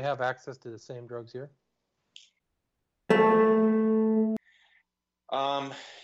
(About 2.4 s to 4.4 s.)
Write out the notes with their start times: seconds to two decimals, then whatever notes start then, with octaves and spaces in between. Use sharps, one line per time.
3.10 A3